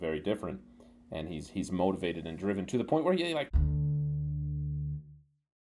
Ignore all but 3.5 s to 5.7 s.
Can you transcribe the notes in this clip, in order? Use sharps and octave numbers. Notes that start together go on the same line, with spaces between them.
D2 D3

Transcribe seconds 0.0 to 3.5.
very different, and he's he's motivated and driven to the point where he like